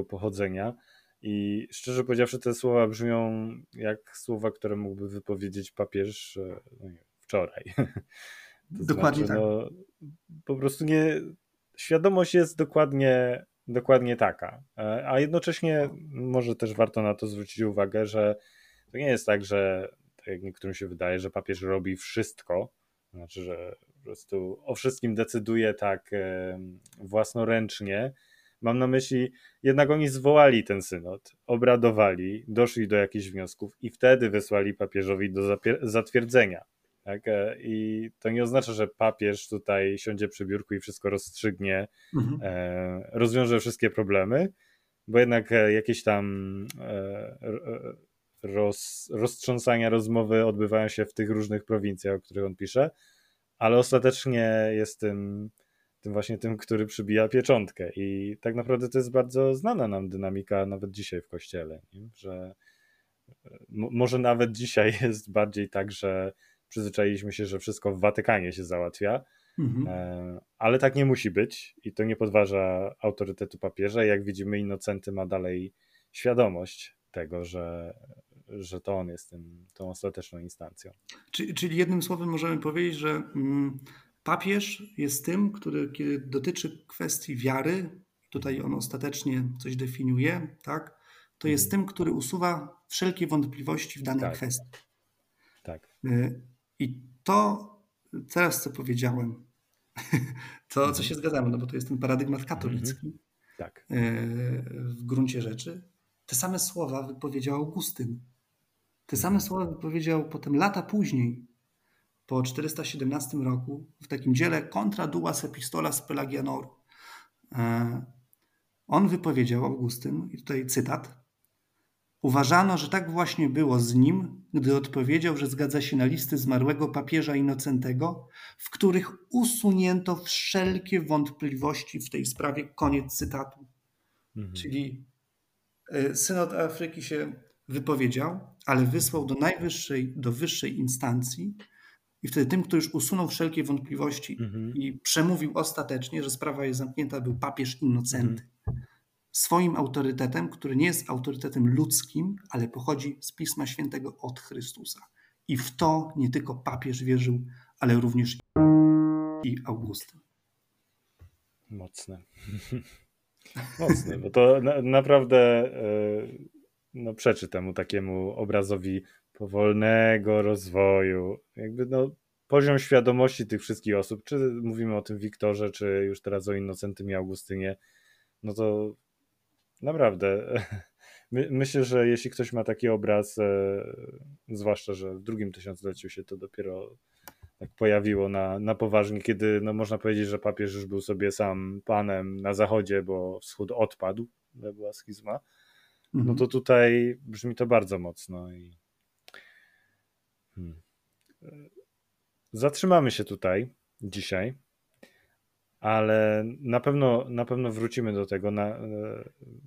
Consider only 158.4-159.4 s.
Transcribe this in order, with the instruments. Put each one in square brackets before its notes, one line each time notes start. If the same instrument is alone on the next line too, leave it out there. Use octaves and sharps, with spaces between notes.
[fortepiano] D#3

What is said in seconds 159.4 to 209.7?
i Augustyn. Mocne. Mocne, bo to na, naprawdę e, no, przeczy temu takiemu obrazowi powolnego rozwoju. Jakby no, poziom świadomości tych wszystkich osób, czy mówimy o tym Wiktorze, czy już teraz o Innocentym i Augustynie, no to naprawdę my, myślę, że jeśli ktoś ma taki obraz, e, zwłaszcza, że w drugim tysiącleciu się to dopiero tak pojawiło na, na poważnie, kiedy no, można powiedzieć, że papież już był sobie sam panem na zachodzie, bo wschód odpadł, była schizma, no mhm. to tutaj brzmi to bardzo mocno i hmm. Zatrzymamy się tutaj dzisiaj, ale na pewno, na pewno wrócimy do tego. Na, e,